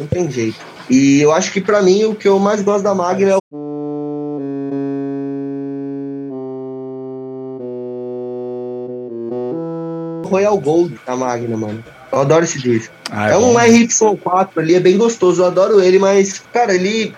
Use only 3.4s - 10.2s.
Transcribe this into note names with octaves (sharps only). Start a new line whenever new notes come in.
D3
C#3
C#3
C3
B2
B2
A#2
B2
E3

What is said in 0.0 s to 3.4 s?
Não tem jeito. E eu acho que pra mim o que eu mais gosto da Magna é o